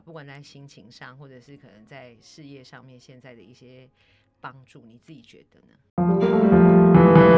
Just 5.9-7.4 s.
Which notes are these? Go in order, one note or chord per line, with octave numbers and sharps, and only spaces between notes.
F3
G3
A#3
A3
G3
F3
E3
E3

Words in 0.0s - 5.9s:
不管在心情上，或者是可能在事业上面，现在的一些帮助，你自己觉得呢？